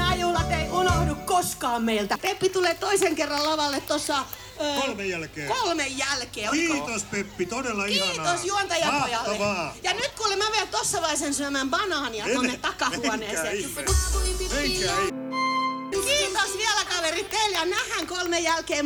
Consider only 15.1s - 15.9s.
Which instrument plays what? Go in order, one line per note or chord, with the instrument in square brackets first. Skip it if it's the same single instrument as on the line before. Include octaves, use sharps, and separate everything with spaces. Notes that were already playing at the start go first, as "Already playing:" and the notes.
Already playing: [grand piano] C3 E3 A3 C4
[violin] C6